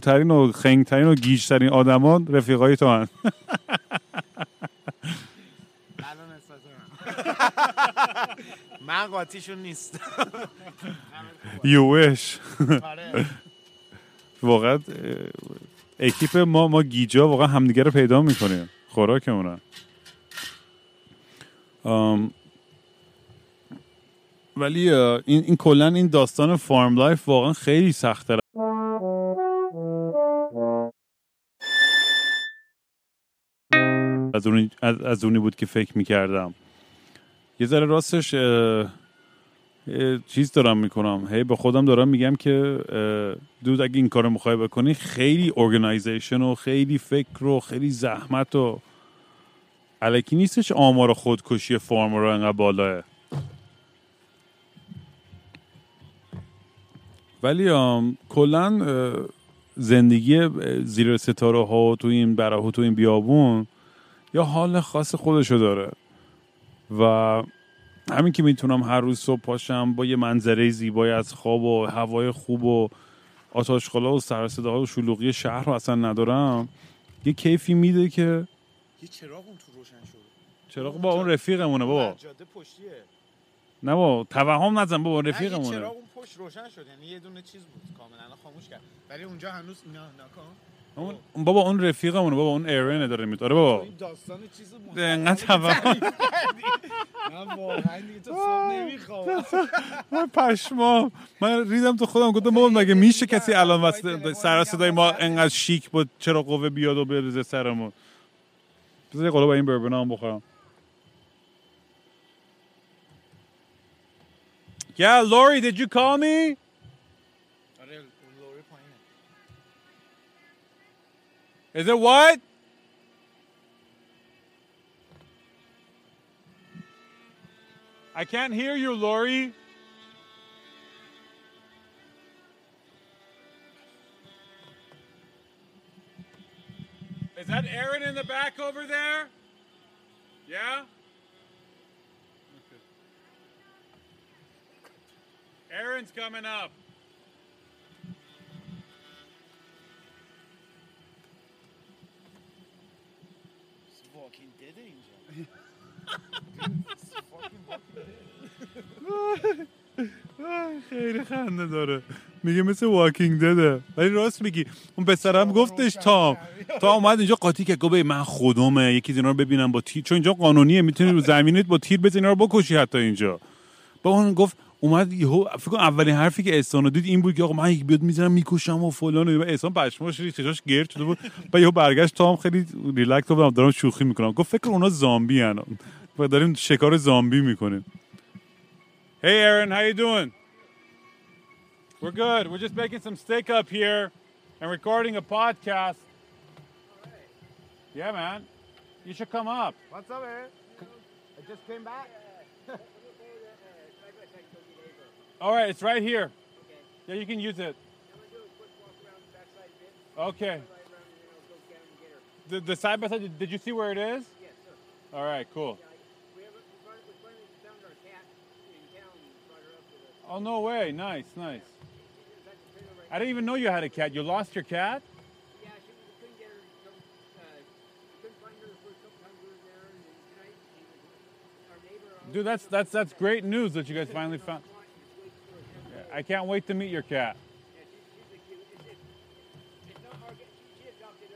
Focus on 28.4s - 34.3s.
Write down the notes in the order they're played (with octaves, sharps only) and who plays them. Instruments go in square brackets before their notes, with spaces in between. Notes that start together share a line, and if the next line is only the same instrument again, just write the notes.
[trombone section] A3
F#3
F#4
E3
D4
A#2
[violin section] A6
[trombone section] C3 [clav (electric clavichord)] D#4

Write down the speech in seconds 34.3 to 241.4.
از اونی, از, از اونی بود که فکر می‌کردم. یه ذره راستش اه، اه، چیز دارم می‌کنم. هی به خودم دارم میگم که دود اگه این کارو می‌خوای بکنی خیلی ارگنایزیشن و خیلی فکر و خیلی زحمت و علکی نیستش آمار خودکشی فارم رو انقدر بالاه. ولی کلا زندگی زیر ستاره ها تو این بره و تو این بیابون یا حال خاص خودشو داره. و همین که می‌تونم هر روز صبح پاشم با یه منظره زیبای از خواب و هوای خوب و آتاشخالا و سر صداها و شلوغی شهر رو اصلا ندارم یه کیفی میده که یه چراغ اون تو روشن شد. چراغ با اون رفیقمونه بابا. جاده پشتیه. نه بابا توهم نزن بابا رفیقمونه. چراغ اون پشت روشن شد یعنی یه دونه چیز بود کاملا خاموش کرد. ولی اونجا هنوز نه نکن اون اون بابا اون رفیقمونه بابا اون ایرنه داره میاد آره بابا. این داستان چیز بود انقدر توهم من واقعا دیگه تو صبح نمی‌خوام. من پشمام من ریدم تو خودم گفتم بابا مگه میشه کسی الان واسه سر صدای ما انقدر شیک بود چرا قوه بیاد و بریزه سرمون؟ بذار یه قلوب این بربنا هم بخورم. Yeah, Lori, did you call me? Is it what? I can't hear you, Lori. Is that Aaron in the back over there? Yeah? Aaron's coming up. دد اینجا خیلی خنده داره. میگه مثل واکینگ دده ولی راست میگی. اون پسرم گفتش تام. تا اومد اینجا قاطی که گفت من خودمه. یکی از اینا رو ببینم با تیر. چون اینجا قانونیه. می‌تونی رو زمینت با تیر بزنی رو بکشی حتی اینجا. با اون گفت اومد یهو فکر کنم اولین حرفی که احسان دید این بود که آقا من یک بیاد می‌زنم می‌کشم و فلان و احسان پشماش ریخت چشاش گرد شده بود و یهو برگشت تام خیلی ریلکس بود دارم شوخی می‌کنم گفت فکر اونا زامبی ان و داریم شکار زامبی می‌کنیم Hey, Aaron, how you doing? We're good. We're just making some steak up here and recording a podcast. Yeah, man. You should come up. What's up, man? I just came back. All right, it's right here. Yeah, you can use it. Okay. The, the side by side, did you see where it is? Yes, sir. All right, cool. Oh, no way. Nice, nice. I didn't even know you had a cat. You lost your cat? Yeah, she couldn't get her. So, uh, couldn't find her the first couple times we were there, and tonight she was our neighbor. Dude, that's that's that's great news that you guys finally found. I can't wait to meet your cat. Yeah, she, she's a cute. It's, it's, it's not our. She, she adopted